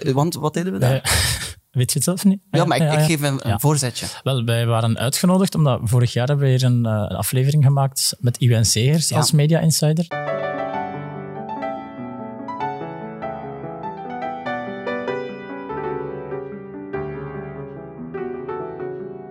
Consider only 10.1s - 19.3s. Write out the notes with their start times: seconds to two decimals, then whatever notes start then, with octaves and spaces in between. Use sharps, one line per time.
10.11 D3 D5 F#5
10.27 C#5 E5
10.32 G3
10.39 E5
10.43 D5 F#5
10.53 C#4 E5 G5
10.69 G5
10.73 G2 F#5 A5
10.94 D3
11.14 G3
11.35 A3 G5
11.49 A5
11.56 C#4
11.62 E5 G5
11.76 E4
11.98 B2
12.19 A3
12.39 C#4
12.48 B5
12.59 C#3 F#5 A5
12.81 E3
13.01 A3
13.21 C#2 E5 G5
13.43 C#3
13.63 E3
13.83 G3 A5
13.97 G5
14.05 B3 F#5
14.22 E4 E5 G5
14.45 B2 D5 F#5
14.67 G3
14.86 B3 B4 D5
15.08 C#3 G4 B4
15.29 G3
15.49 C#4
15.69 D2 A4
15.77 G4
15.83 F#4 A4
15.91 C#3
16.11 G3
16.31 C#3 G4
16.52 G3
16.74 D4
16.93 D2 G4
17.14 C#3
17.35 G3
17.56 C#3
17.76 E3
17.97 E2
18.14 G4
18.17 E2 F#4
18.34 G4
18.39 C#3
18.48 F#4 A4
18.60 E3
18.79 C#3 F#4
19.00 G3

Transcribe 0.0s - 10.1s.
Want wat deden we daar? Weet je het zelf niet? Ja, maar ik, Ja, ik ja. geef een, een Ja. voorzetje. Wel, wij waren uitgenodigd omdat vorig jaar hebben we hier een, eh, een aflevering gemaakt met Iwijn Segers Ja. als media insider.